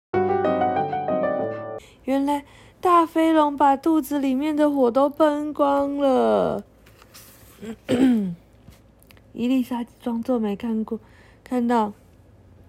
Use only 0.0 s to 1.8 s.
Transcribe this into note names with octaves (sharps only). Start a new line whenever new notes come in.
G2 F#4
G4
F#3 C4 D#4 D#5
F#5
D3 G5
F#5
F#3 C4 D#4 D#5
D5
A2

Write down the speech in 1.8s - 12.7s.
原来。大飞龙把肚子里面的火都喷光了。伊丽莎装作没看过，看到